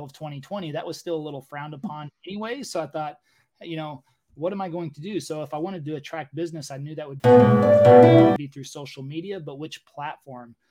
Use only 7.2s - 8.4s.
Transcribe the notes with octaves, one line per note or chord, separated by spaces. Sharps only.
B2
G#2
D5
B2
E4
G3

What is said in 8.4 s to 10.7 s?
be through social media, but which platform?